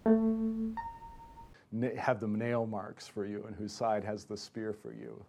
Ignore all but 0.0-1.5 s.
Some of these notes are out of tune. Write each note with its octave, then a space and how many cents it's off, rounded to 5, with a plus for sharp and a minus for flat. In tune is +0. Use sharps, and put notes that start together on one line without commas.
A3 +20
A#5 -25